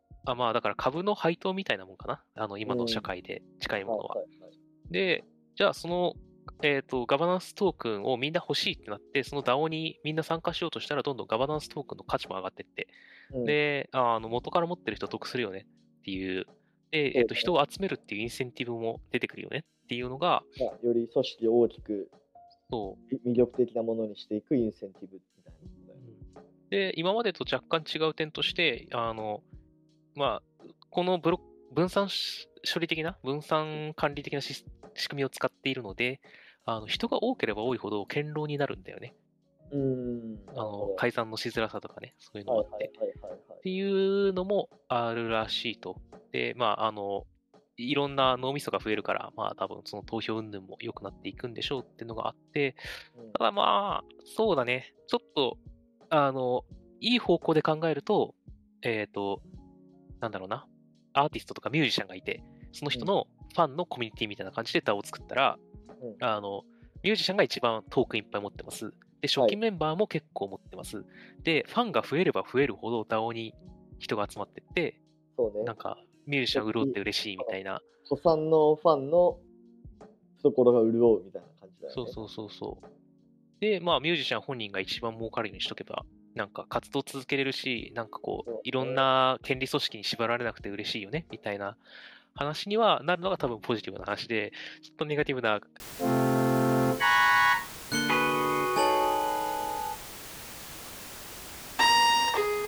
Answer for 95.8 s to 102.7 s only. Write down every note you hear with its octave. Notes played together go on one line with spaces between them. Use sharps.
C3 A3 C4 F4
G#5 A#5 B5 C#6 F#6
D3 A#3 F#6 C#7 G7
F#4 G#4 B4
D#4 A4 C#5 G#5 A5 F#7
A#5
G#4